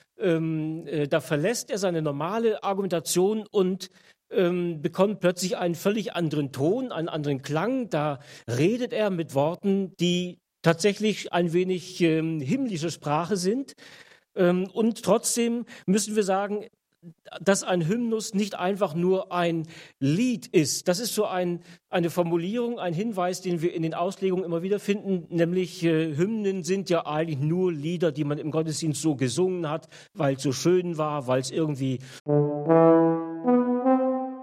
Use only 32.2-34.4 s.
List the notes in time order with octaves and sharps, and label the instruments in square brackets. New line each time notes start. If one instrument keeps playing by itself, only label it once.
[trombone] D3
E3
B3
C4